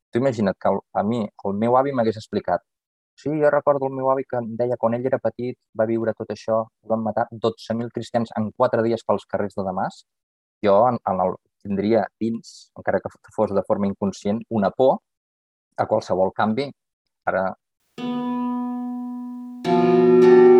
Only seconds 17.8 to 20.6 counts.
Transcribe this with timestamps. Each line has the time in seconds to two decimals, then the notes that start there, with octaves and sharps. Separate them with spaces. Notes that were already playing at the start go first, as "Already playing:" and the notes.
17.98 B3
19.64 B2 F3
20.22 D4 F#4 G4